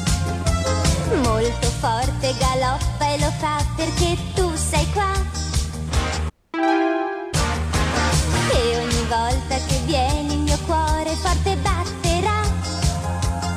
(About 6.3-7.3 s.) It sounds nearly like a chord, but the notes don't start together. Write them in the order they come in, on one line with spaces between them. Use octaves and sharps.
E4 G4 G5 G#5 F4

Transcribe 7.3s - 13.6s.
E ogni volta che vieni il mio cuore forte batterà.